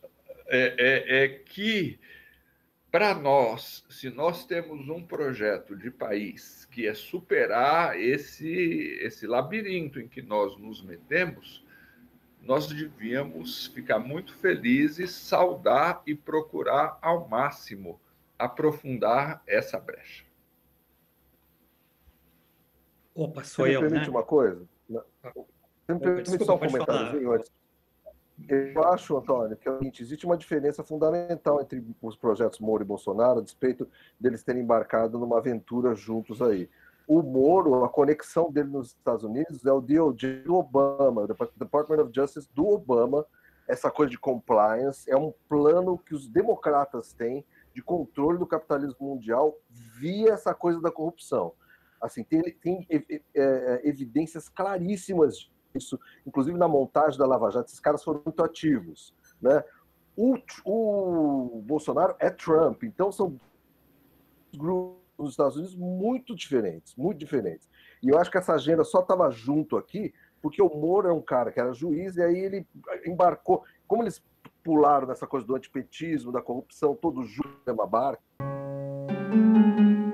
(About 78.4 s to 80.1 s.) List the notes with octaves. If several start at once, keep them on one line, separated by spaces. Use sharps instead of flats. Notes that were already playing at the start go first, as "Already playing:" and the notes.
Already playing: C#3 C#4
G3 G4
A3 A4
G#3 G#4
G#3 G#4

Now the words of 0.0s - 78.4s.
É, é, é que para nós, se nós temos um projeto de país que é superar esse, esse labirinto em que nós nos metemos, nós devíamos ficar muito felizes, saudar e procurar ao máximo aprofundar essa brecha. Opa, sou Você eu, me permite né? uma coisa? Você me permite só um comentário antes? Eu acho, Antônio, que é existe uma diferença fundamental entre os projetos Moro e Bolsonaro, a despeito deles terem embarcado numa aventura juntos aí. O Moro, a conexão dele nos Estados Unidos é o DOJ do Obama, o Department of Justice do Obama, essa coisa de compliance, é um plano que os democratas têm de controle do capitalismo mundial via essa coisa da corrupção. Assim, tem, tem é, é, evidências claríssimas isso, inclusive na montagem da Lava Jato, esses caras foram muito ativos. Né? O, o Bolsonaro é Trump, então são grupos nos Estados Unidos muito diferentes, muito diferentes. E eu acho que essa agenda só estava junto aqui porque o Moro é um cara que era juiz e aí ele embarcou. Como eles pularam nessa coisa do antipetismo, da corrupção, todo junto uma barca,